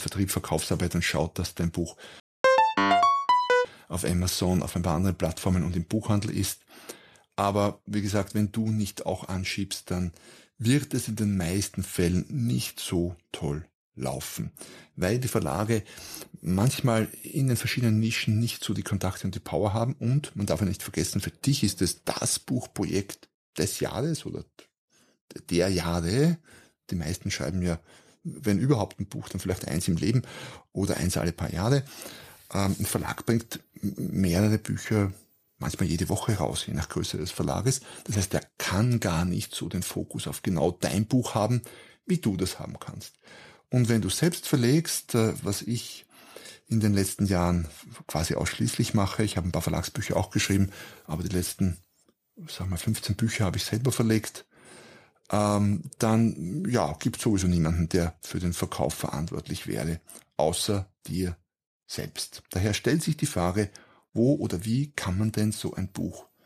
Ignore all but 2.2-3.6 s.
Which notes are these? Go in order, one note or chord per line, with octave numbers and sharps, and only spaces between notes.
C5
A5
G2
F5
C#6
B5
B4